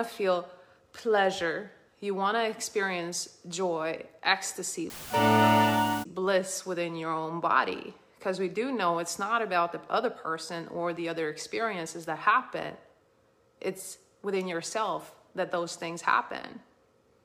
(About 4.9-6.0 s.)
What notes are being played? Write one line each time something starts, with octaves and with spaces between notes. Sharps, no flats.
A2 D4 A4 D5 F#5 A#5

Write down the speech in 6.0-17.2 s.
bliss within your own body because we do know it's not about the other person or the other experiences that happen. It's within yourself that those things happen.